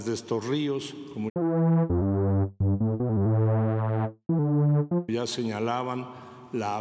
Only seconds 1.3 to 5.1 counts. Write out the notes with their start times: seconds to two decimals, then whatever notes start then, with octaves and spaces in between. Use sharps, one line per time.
1.36 F3
1.41 E3
1.90 F2
2.01 G2
2.60 G2
2.80 A2
3.00 B2
3.09 A2
3.17 G2
3.26 A2
4.29 E3
4.39 D3
4.91 F3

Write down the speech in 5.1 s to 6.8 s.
ya señalaban, la